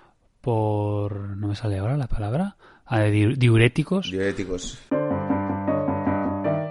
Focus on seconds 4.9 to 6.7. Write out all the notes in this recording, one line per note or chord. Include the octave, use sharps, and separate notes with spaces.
D3 C5 D5
G2
G2
G2
D3 C#5 D#5
G2
G2
G2
D#3 D5 E5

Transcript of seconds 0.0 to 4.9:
por no me sale ahora la palabra Ah, diuréticos Diuréticos.